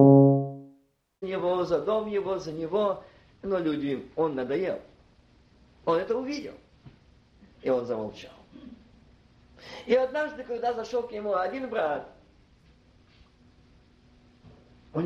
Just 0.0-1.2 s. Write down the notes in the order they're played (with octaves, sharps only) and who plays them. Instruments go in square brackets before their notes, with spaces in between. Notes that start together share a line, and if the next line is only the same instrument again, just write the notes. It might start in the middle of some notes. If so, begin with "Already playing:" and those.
Already playing: [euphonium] C#3